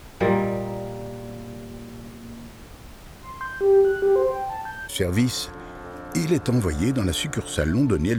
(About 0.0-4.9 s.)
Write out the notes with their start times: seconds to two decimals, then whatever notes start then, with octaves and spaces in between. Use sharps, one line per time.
0.20 A#2 G3 A#3 D#5
3.23 C6
3.41 G6
3.61 G4
3.85 F#6
4.02 G4
4.16 C5
4.31 G5
4.50 A5
4.65 G6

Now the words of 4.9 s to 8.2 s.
services, il est envoyé dans la succursale londonienne